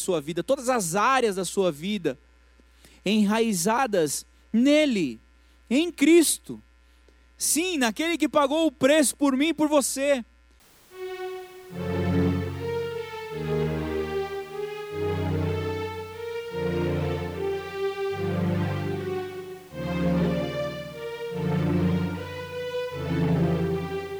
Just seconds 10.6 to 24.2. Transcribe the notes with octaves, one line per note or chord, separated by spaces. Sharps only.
F#4
F#2 C#3 F3 A4
A#4
A4
D#2 D#3 G#4
G4
G#4
F#2 D#3 G#4
A4
A#4
F2 D3 F3 A#4
A4
G4
G2 D3 F3
G4
F#4
D#2 C#3 F3 C5
D5
A#4
F#2 D3 F3 A4
A#4
B4
B4
F2 C#3 E3 A4
G4
G4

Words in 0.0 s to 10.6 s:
sua vida, todas as áreas da sua vida, enraizadas nele, em Cristo. Sim, naquele que pagou o preço por mim e por você.